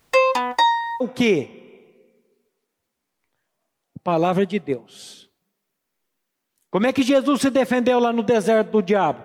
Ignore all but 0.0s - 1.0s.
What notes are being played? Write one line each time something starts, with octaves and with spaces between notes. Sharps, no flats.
C5
B3
A#5